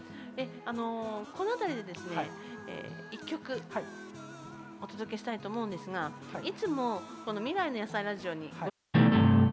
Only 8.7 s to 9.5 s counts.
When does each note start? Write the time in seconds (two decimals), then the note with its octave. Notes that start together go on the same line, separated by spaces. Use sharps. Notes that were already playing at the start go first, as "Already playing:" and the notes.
8.94 B2 D#3 E3 G3 A3
9.12 G2 C3 A3